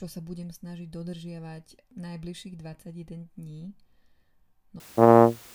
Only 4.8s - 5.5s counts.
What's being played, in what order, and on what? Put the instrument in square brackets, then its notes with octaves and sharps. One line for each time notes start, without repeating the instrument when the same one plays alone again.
[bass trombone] A#2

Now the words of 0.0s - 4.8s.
sa budem snažiť dodržiavať najbližších 21 dní No